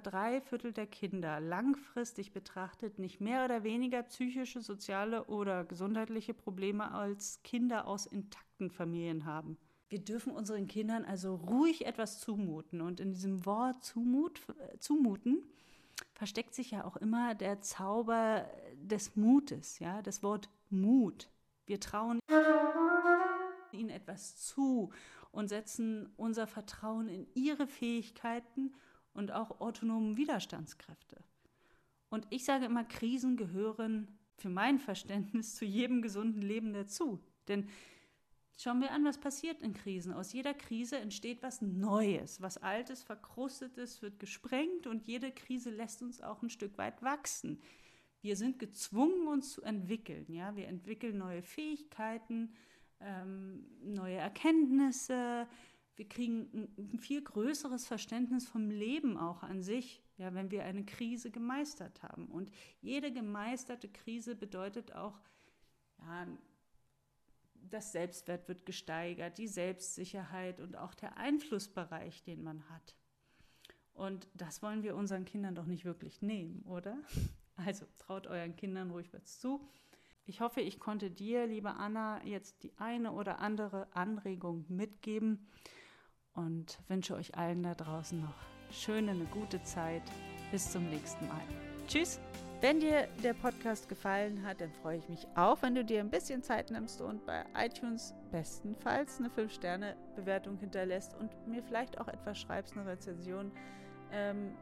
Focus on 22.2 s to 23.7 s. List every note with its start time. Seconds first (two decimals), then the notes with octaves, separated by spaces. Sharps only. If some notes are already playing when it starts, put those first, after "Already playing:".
22.29 D#4
22.41 D#4
22.51 D4
22.73 E4
22.87 F4
23.02 F4
23.17 F#4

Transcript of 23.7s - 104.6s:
ihnen etwas zu und setzen unser Vertrauen in ihre Fähigkeiten und auch autonomen Widerstandskräfte. Und ich sage immer, Krisen gehören für mein Verständnis zu jedem gesunden Leben dazu. Denn Schauen wir an, was passiert in Krisen. Aus jeder Krise entsteht was Neues. Was Altes, Verkrustetes wird gesprengt und jede Krise lässt uns auch ein Stück weit wachsen. Wir sind gezwungen, uns zu entwickeln. Ja? Wir entwickeln neue Fähigkeiten, ähm, neue Erkenntnisse. Wir kriegen ein viel größeres Verständnis vom Leben auch an sich, ja, wenn wir eine Krise gemeistert haben. Und jede gemeisterte Krise bedeutet auch ja, das Selbstwert wird gesteigert, die Selbstsicherheit und auch der Einflussbereich, den man hat. Und das wollen wir unseren Kindern doch nicht wirklich nehmen, oder? Also traut euren Kindern ruhig was zu. Ich hoffe, ich konnte dir, liebe Anna, jetzt die eine oder andere Anregung mitgeben und wünsche euch allen da draußen noch schöne, eine gute Zeit. Bis zum nächsten Mal. Tschüss! Wenn dir der Podcast gefallen hat, dann freue ich mich auch, wenn du dir ein bisschen Zeit nimmst und bei iTunes bestenfalls eine 5-Sterne-Bewertung hinterlässt und mir vielleicht auch etwas schreibst, eine Rezension. Ähm,